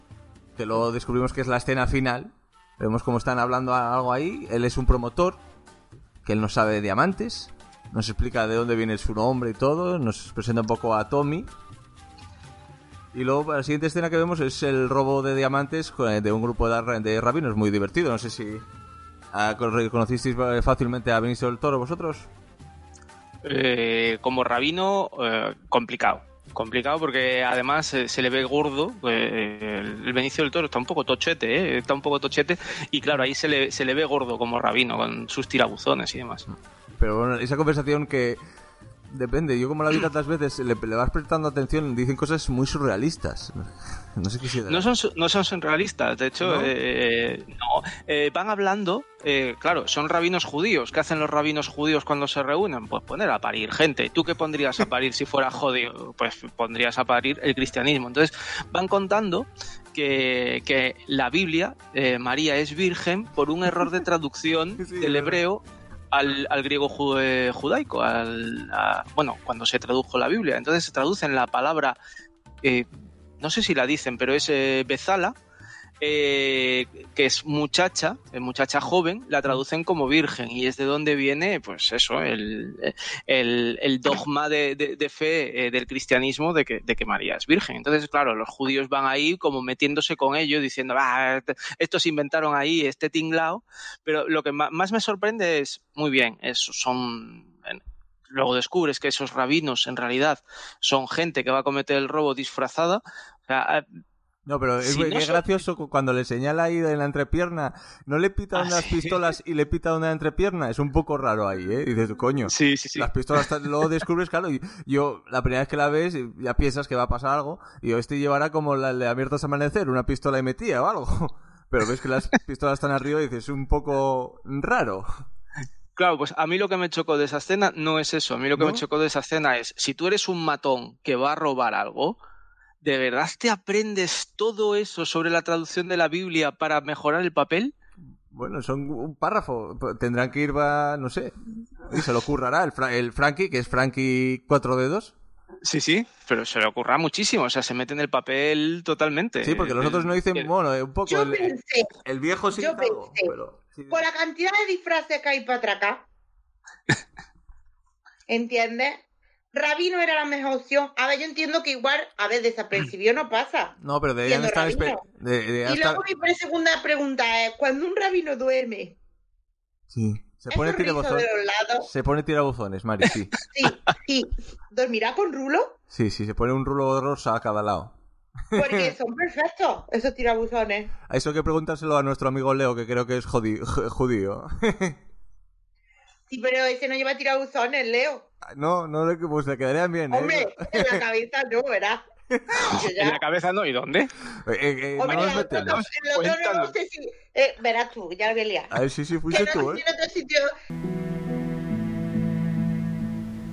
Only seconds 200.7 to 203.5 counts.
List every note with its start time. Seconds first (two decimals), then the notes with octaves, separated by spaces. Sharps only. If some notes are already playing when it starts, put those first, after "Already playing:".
Already playing: E3 B3
200.84 F#3
201.27 B3
201.71 A2
202.14 A2
202.57 A2
203.00 A2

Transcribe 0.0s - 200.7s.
que luego descubrimos que es la escena final. Vemos cómo están hablando algo ahí. Él es un promotor, que él no sabe de diamantes. Nos explica de dónde viene su nombre y todo. Nos presenta un poco a Tommy. Y luego la siguiente escena que vemos es el robo de diamantes eh, de un grupo de rabinos. Muy divertido. No sé si ah, reconocisteis eh, fácilmente a Benicio del Toro vosotros. Eh, como rabino, eh, complicado. Complicado porque además eh, se le ve gordo. eh, el Benicio del Toro está un poco tochete, está un poco tochete. Y claro, ahí se le, se le ve gordo como rabino, con sus tirabuzones y demás. Pero bueno, esa conversación que depende. Yo como la vi tantas veces, le, le vas prestando atención, dicen cosas muy surrealistas. No sé qué si No son, no son surrealistas, de hecho, ¿No? eh, no. Eh, van hablando, eh, claro, son rabinos judíos. ¿Qué hacen los rabinos judíos cuando se reúnen? Pues poner a parir gente. ¿Tú qué pondrías a parir si fuera judío? Pues pondrías a parir el cristianismo. Entonces, van contando que, que la Biblia, eh, María es virgen por un error de traducción Sí, del verdad. Al, al griego eh, judaico, al, bueno, cuando se tradujo la Biblia. Entonces se traducen la palabra, eh, no sé si la dicen, pero es eh, Bezala, eh, que es muchacha, muchacha joven, la traducen como virgen y es de donde viene, pues eso, el, dogma de, fe eh, del cristianismo de que, María es virgen. Entonces, claro, los judíos van ahí como metiéndose con ello, diciendo, ah, estos inventaron ahí este tinglao, pero lo que más me sorprende es, muy bien, eso son... Luego descubres que esos rabinos en realidad son gente que va a cometer el robo disfrazada. No, pero es, Si no es son- gracioso cu- cuando le señala ahí en la entrepierna, no le pita Ah, unas sí. pistolas y le pita una entrepierna, es un poco raro ahí, ¿eh? Y dices, coño. sí, sí, sí. Las pistolas luego descubres, claro, y yo la primera vez que la ves ya piensas que va a pasar algo y este llevará como la de abiertos a amanecer, una pistola y metía o algo. Pero ves que las pistolas están arriba y dices, es un poco raro. Claro, pues a mí lo que me chocó de esa escena no es eso. A mí lo que ¿No? me chocó de esa escena es, si tú eres un matón que va a robar algo, ¿de verdad te aprendes todo eso sobre la traducción de la Biblia para mejorar el papel? Bueno, son un párrafo. Tendrán que ir, va, no sé. Y se lo currará el, Fra- el Frankie, que es Frankie cuatro dedos. Sí, sí, pero se le ocurra muchísimo, o sea, se mete en el papel totalmente. Sí, porque los otros no dicen, El- bueno, eh, un poco. Yo El, pensé, el viejo sí yo pensé, pero. sí. con la cantidad de disfraces que hay para atracar, ¿entiendes? Rabino era la mejor opción. A ver, yo entiendo que igual, a ver, desapercibido no pasa. No, pero deberían estar. de- deberían Y estar- luego mi segunda pregunta es, cuando un rabino duerme, Sí. Se pone ¿esos rizos tirabuzones. de? Se pone tirabuzones, Mari, sí. Sí, sí. ¿Dormirá con rulo? Sí, sí, se pone un rulo rosa a cada lado. Porque son perfectos esos tirabuzones. A eso hay que preguntárselo a nuestro amigo Leo, que creo que es jodi- judío. Sí, pero ese no lleva tirabuzones, Leo. No, no, le- pues le quedarían bien, ¿eh? Hombre, en la cabeza no, ¿verdad? Ya- En la cabeza no, ¿y dónde? Eh, eh, eh, Hombre, no nos el otro, no, metemos. no, sé si... eh, verás tú, ya lo voy a liar. A ver, sí, sí, Que fuiste no tú, ¿eh? en otro sitio...